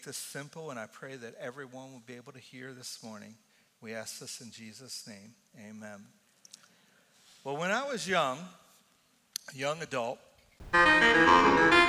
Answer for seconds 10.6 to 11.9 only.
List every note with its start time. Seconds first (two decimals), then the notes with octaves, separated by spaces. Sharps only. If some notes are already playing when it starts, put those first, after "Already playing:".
10.74 F3
10.85 D#4
11.01 A#3
11.14 E3
11.26 F2
11.42 C#2
11.56 E3
11.71 F4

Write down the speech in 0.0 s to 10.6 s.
this simple, and I pray that everyone will be able to hear this morning. We ask this in Jesus' name. Amen. Well, when I was young, young adult,